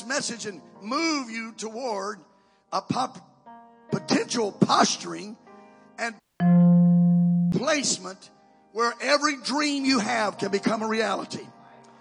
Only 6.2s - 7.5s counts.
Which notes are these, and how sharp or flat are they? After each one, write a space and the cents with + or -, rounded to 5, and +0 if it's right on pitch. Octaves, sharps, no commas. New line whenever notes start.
F3 -5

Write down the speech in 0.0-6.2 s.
message and move you toward a pop, potential posturing and